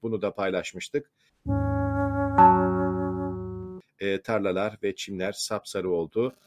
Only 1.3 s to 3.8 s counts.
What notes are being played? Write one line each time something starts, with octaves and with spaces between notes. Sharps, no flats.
D#2 G#2 C#4
F#3 A5